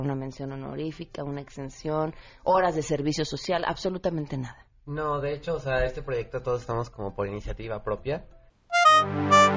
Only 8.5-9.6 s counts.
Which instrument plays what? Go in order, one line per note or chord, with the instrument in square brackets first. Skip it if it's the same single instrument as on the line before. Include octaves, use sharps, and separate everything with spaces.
[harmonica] F5
[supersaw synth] G2 D3 G3 [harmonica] D#5
[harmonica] D5